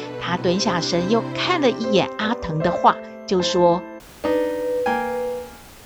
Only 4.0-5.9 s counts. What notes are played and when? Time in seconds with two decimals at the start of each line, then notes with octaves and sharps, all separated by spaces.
4.24 D4 D#4 B4
4.86 A#3 G5 G#5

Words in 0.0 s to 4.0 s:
他蹲下身，又看了一眼阿腾的画，就说